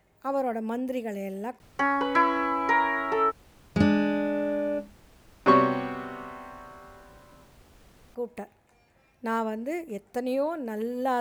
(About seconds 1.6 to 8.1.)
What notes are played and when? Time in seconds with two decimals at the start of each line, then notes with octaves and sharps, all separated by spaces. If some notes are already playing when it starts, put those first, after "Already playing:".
1.79 C#4
2.01 B4
2.15 E4
2.69 A#4
3.12 A4
3.76 G#3 D4
5.46 C3 G3 B3 F#4 C#5 C#6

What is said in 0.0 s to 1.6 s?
அவரோட மந்திரிகளை எல்லாம்